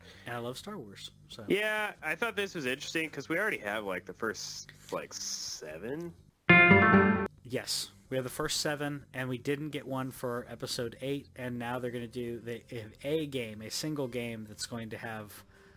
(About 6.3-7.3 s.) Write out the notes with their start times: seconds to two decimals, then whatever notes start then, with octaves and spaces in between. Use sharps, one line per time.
6.49 F3 F4
6.71 G2 G3
6.82 A3
6.93 G2 G3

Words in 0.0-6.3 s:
and I love Star Wars. So Yeah, I thought this was interesting because we already have like the first like seven.